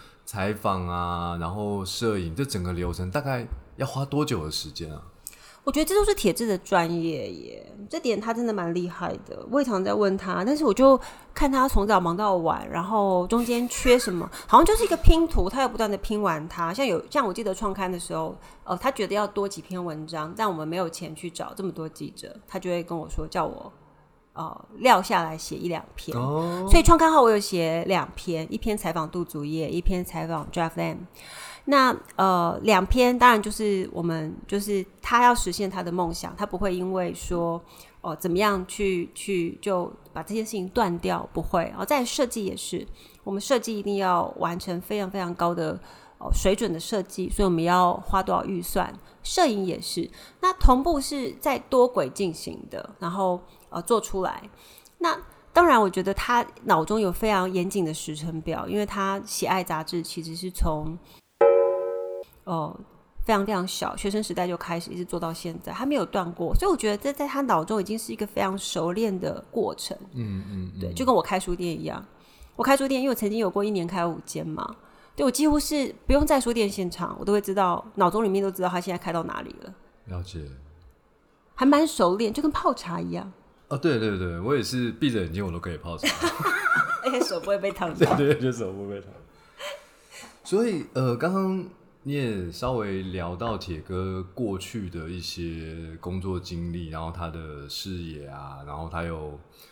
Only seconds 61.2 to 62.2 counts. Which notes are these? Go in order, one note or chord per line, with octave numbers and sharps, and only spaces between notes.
F#4 A#4 C#5 G#5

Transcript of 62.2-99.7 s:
呃，非常非常小，学生时代就开始，一直做到现在，他没有断过，所以我觉得这在他脑中已经是一个非常熟练的过程。嗯嗯，对，就跟我开书店一样，我开书店，因为我曾经有过一年开五间嘛，对我几乎是不用在书店现场，我都会知道，脑中里面都知道他现在开到哪里了，了解。还蛮熟练，就跟泡茶一样。哦，对对对，我也是闭着眼睛我都可以泡茶，而且手不会被烫对到。对，就手不会烫。所以呃，刚刚你也稍微聊到铁哥过去的一些工作经历，然后他的视野啊，然后他有